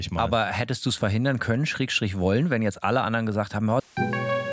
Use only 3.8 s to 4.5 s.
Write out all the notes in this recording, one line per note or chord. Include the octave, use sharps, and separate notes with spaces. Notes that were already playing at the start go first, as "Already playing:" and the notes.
B2 G#3 B3 G5
C#5
C#5